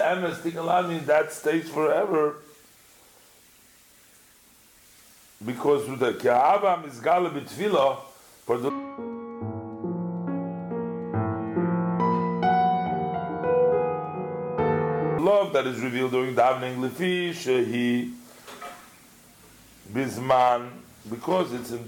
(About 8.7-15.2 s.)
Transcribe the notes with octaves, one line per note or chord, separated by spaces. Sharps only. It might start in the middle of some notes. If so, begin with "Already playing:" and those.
Already playing: C#4 C#6
A#3
A2
F3
C#4
A#3
A2
F3
A#3 B5
F#3 F#5
D#2 F#5
F5
D#3
B4
A#3 G#4
F#3
D#2 A4
D#3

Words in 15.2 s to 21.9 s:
love that is revealed during davening, Lefi Shehi Bizman, because it's in